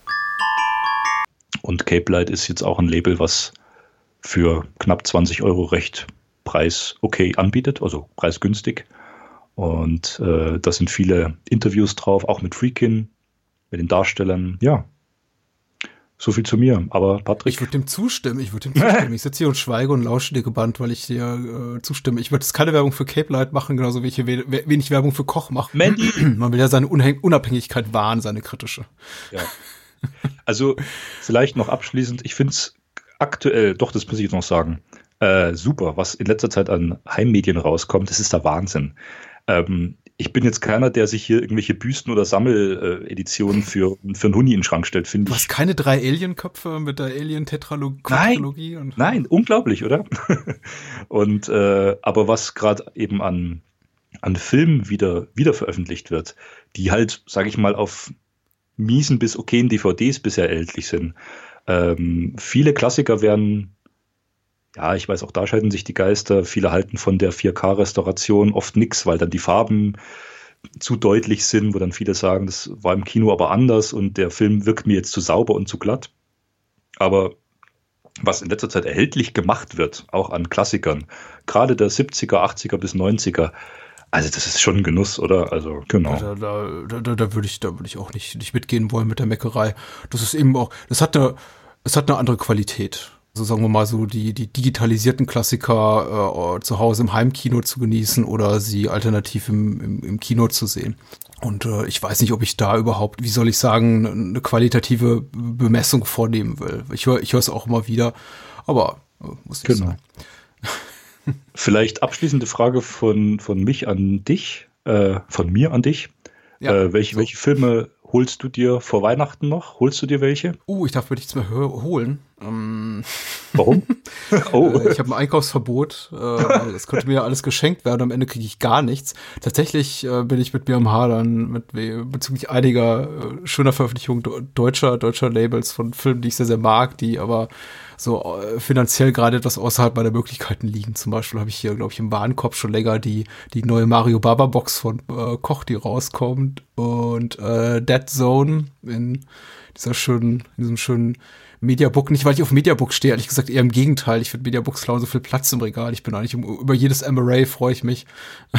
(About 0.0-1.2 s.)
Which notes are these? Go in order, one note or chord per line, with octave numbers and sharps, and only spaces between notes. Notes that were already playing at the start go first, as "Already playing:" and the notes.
D6 G#6 A6
A5 B5 C6 A6 F7 G7
A5 B5 D7 F7
C#6 G#6
D6 A#6 C7 C#7 F7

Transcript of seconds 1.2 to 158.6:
Und Cape Light ist jetzt auch ein Label, was für knapp 20 Euro recht preis okay anbietet, also preisgünstig. Und äh, da sind viele Interviews drauf, auch mit Freakin, mit den Darstellern. Ja, so viel zu mir. Aber Patrick. Ich würde dem zustimmen. Ich würde dem zustimmen. ich sitze hier und schweige und lausche dir gebannt, weil ich dir äh, zustimme. Ich würde jetzt keine Werbung für Cape Light machen, genauso wie ich hier we wenig Werbung für Koch mache. Mandy. Man will ja seine Unhäng Unabhängigkeit wahren, seine kritische. Ja. Also vielleicht noch abschließend. Ich finde es aktuell, doch, das muss ich jetzt noch sagen, äh, super, was in letzter Zeit an Heimmedien rauskommt. Das ist der Wahnsinn. Ähm, ich bin jetzt keiner, der sich hier irgendwelche Büsten oder Sammeleditionen für, für einen Huni in den Schrank stellt, finde ich. Du hast keine drei Alien-Köpfe mit der Alien-Tetralogie? Nein, nein, unglaublich, oder? und äh, aber was gerade eben an, an Filmen wieder, wieder veröffentlicht wird, die halt, sage ich mal, auf miesen bis okayen DVDs bisher erhältlich sind. Ähm, viele Klassiker werden ja, ich weiß, auch da scheiden sich die Geister. Viele halten von der 4K-Restauration oft nichts, weil dann die Farben zu deutlich sind, wo dann viele sagen, das war im Kino aber anders und der Film wirkt mir jetzt zu sauber und zu glatt. Aber was in letzter Zeit erhältlich gemacht wird, auch an Klassikern, gerade der 70er, 80er bis 90er, also das ist schon ein Genuss, oder? Also genau. Da, da, da, da würde ich, da würde ich auch nicht, nicht mitgehen wollen mit der Meckerei. Das ist eben auch, das hat eine, es hat eine andere Qualität so sagen wir mal so die, die digitalisierten Klassiker äh, zu Hause im Heimkino zu genießen oder sie alternativ im, im, im Kino zu sehen. Und äh, ich weiß nicht, ob ich da überhaupt, wie soll ich sagen, eine qualitative Bemessung vornehmen will. Ich höre ich höre es auch immer wieder, aber äh, muss nicht genau. sein. Vielleicht abschließende Frage von, von mich an dich, äh, von mir an dich. Ja, äh, welche, so. welche Filme holst du dir vor Weihnachten noch? Holst du dir welche? Uh, ich darf mir nichts mehr holen. Ähm, Warum? oh. Äh, ich habe ein Einkaufsverbot. Äh, es könnte mir alles geschenkt werden. Am Ende kriege ich gar nichts. Tatsächlich äh, bin ich mit mir am Hadern mit, bezüglich einiger äh, schöner Veröffentlichungen deutscher, deutscher Labels von Filmen, die ich sehr, sehr mag, die aber so äh, finanziell gerade etwas außerhalb meiner Möglichkeiten liegen. Zum Beispiel habe ich hier, glaube ich, im Warenkorb schon länger die, die neue Mario Baba Box von äh, Koch, die rauskommt und äh, Dead Zone in dieser schönen, in diesem schönen Mediabook, nicht weil ich auf Mediabook stehe, ehrlich gesagt eher im Gegenteil. Ich finde Mediabooks klauen so viel Platz im Regal. Ich bin eigentlich um, über jedes MRA freue ich mich.